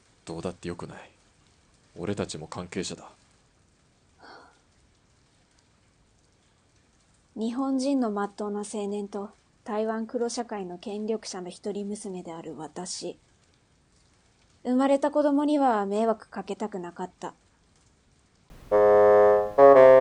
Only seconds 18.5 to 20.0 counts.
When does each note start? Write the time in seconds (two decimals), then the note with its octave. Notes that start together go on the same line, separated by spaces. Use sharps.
18.72 G#2
19.58 C#3
19.75 C3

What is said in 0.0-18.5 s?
どうだってよくない俺たちも関係者だ日本人の真っ当な青年と台湾黒社会の権力者の一人娘である私。生まれた子供には迷惑かけたくなかった。